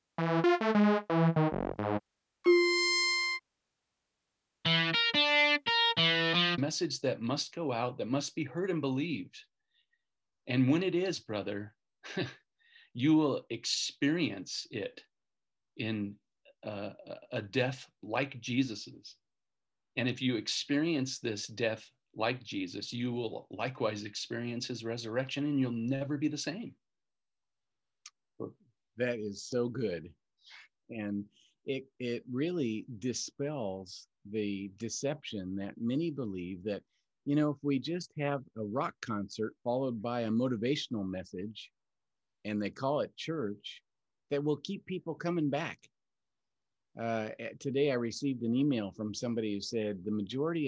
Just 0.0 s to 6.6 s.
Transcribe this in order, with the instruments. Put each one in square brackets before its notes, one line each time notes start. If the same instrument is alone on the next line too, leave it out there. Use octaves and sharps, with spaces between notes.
[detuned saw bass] E3
F4
A3
G#3
E3
D#3
F#1
G#2
[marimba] F4 [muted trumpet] C6
[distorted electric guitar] E3
A#4
D4
A#4
E3
F3